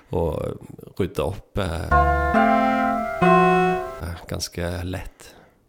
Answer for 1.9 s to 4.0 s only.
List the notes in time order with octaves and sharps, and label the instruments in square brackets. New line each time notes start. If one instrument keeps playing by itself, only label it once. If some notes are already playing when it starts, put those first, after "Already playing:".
[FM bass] D2 [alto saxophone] E3 [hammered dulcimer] F4
[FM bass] A3 [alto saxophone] C4 [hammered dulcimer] G4 E5 F5
[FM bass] F3 [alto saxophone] F#4 [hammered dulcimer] C5 E5